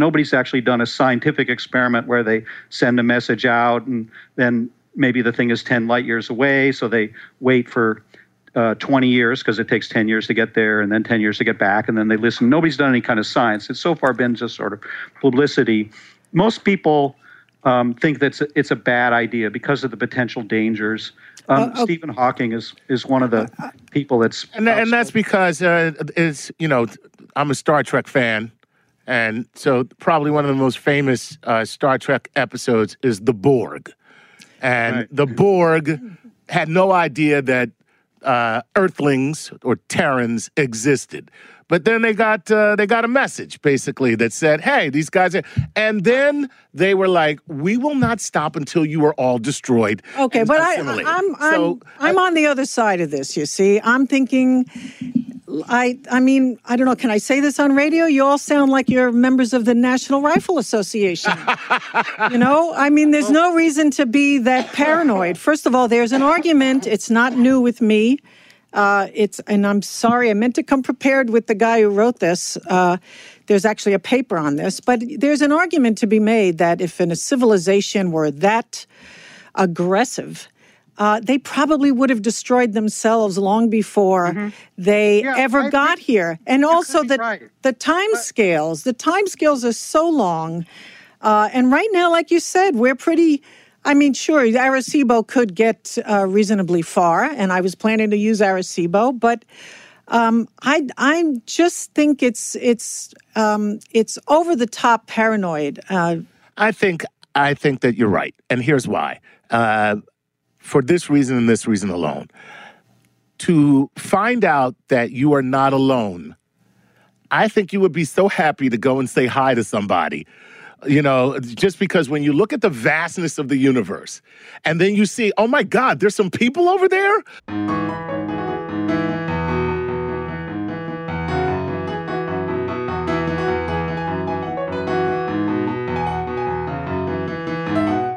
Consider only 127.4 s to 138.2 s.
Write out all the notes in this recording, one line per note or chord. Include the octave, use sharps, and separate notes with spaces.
G#2
E3 C#6
E3 B5
G#2 C#5
E3 G#4
F#4
E3 G#4
G#2
E3 E4
E3
E2
B2
B2
E2
E3
E3
G#2
E3
E3
E2
C#3 F#4
F#2
E3
E3 G#4
E3 F#4
F#2 F#4
B2 E4
B2 E4
E2 F#4
E3 E4
E3
F#4
E2
E3 G#4
E3
G#5
F#2
E3 G#5
F#5
E3
C#5
F#2 B4
E3 F#4
E3
G#2
B2
B2
E2
G#5
B2 F#5
B2
G#5
E2
C#3
F#2
E3
E3
E3
G#2
E5
B2 F#5